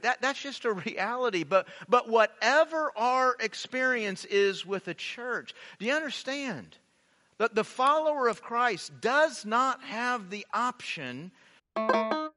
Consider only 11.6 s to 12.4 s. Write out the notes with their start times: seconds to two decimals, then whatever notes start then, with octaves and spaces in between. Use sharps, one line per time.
11.76 A3
11.89 C5
11.93 A3 A#4
12.11 D#4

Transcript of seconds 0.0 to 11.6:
That, that's just a reality. But, but whatever our experience is with a church, do you understand? That the follower of Christ does not have the option